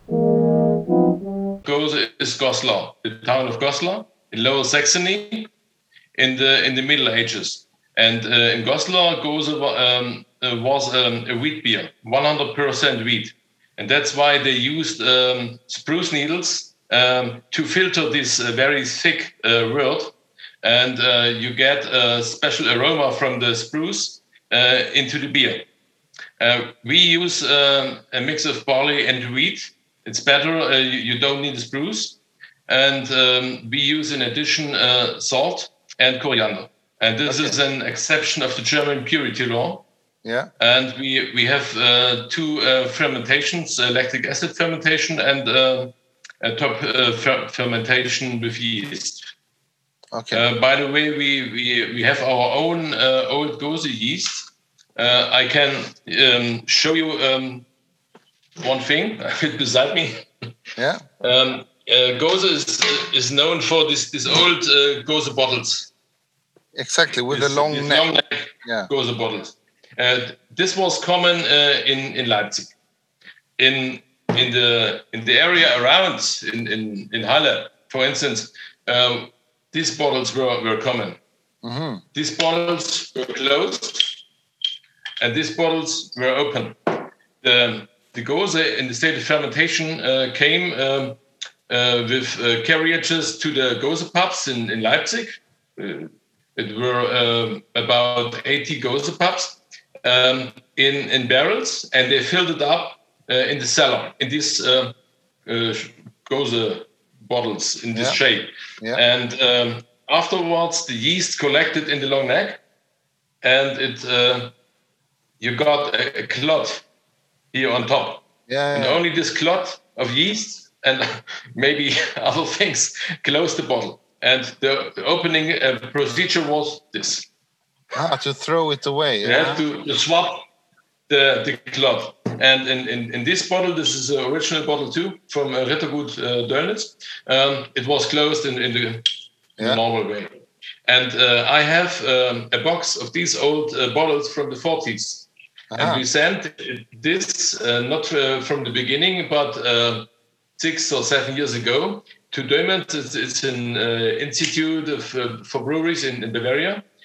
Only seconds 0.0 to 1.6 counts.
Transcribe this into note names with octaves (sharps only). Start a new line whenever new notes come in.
E3 G#3 A#3
F3 F#3 B3 C4 D#4 F4
G3